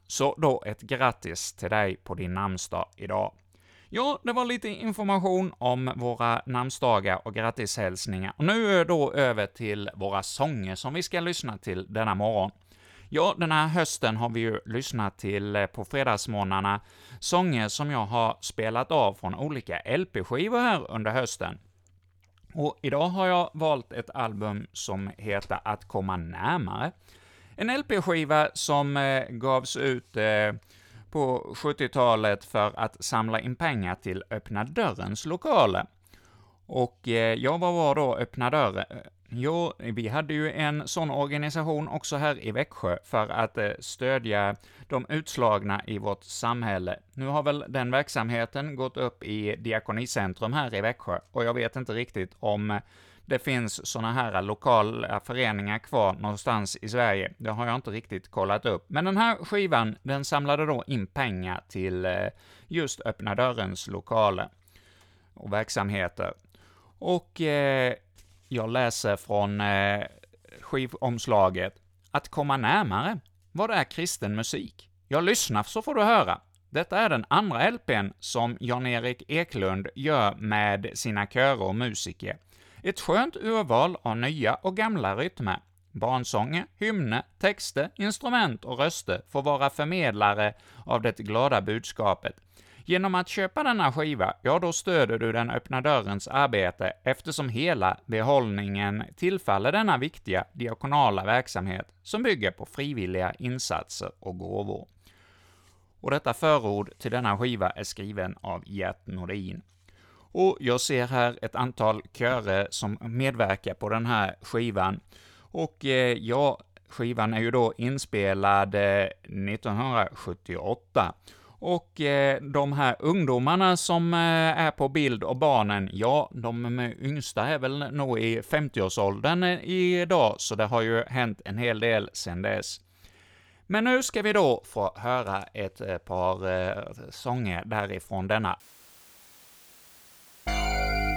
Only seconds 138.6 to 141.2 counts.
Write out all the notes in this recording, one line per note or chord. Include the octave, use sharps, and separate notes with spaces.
G#1 F5 F#5 C7 D7